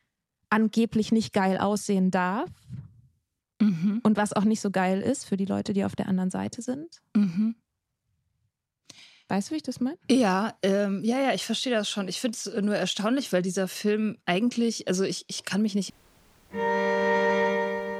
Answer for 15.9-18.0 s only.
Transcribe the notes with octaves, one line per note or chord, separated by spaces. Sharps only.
G3 A#4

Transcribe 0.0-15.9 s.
angeblich nicht geil aussehen darf Mhm. und was auch nicht so geil ist für die Leute, die auf der anderen Seite sind. Mhm. Weißt du, wie ich das meine? Ja, ähm, ja, ja, ich verstehe das schon. Ich finde es nur erstaunlich, weil dieser Film eigentlich, also ich, ich kann mich nicht